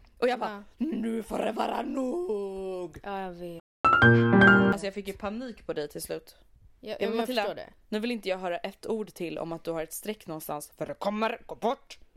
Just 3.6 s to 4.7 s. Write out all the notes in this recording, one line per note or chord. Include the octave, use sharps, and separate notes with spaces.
E6
F6
A#2 G6
G3
G6
F6